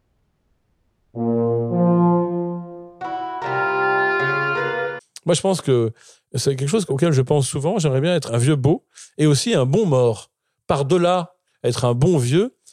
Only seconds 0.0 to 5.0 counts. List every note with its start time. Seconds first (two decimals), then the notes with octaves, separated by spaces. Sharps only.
1.16 A#2
1.71 F3
3.01 E4 F#4
3.42 C3 G3 F4 A#4
4.19 C#3
4.55 A#3 B4 F5